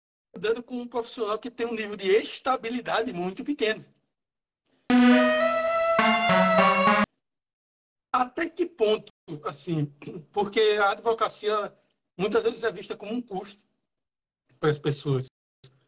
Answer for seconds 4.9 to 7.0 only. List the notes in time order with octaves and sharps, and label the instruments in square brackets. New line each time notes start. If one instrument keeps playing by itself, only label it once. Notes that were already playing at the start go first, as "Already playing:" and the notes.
Already playing: [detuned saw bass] B3
[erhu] D#5
E5
E5
[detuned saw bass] A3 [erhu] F5
[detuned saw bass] F#3 [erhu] E5
[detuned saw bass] G3 [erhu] C#5
[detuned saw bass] G#3